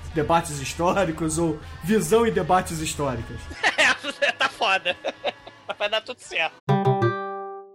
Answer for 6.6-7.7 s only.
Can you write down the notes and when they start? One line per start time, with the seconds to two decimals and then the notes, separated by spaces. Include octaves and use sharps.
6.69 C#3 G3
6.85 C3 G3
7.02 A#2 G4